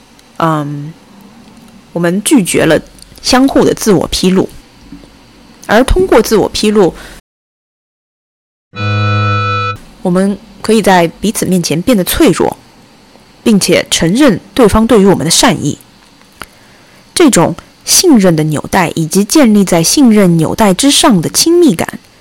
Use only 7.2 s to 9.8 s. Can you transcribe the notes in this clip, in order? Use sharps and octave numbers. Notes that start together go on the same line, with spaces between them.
G#2 B4 E6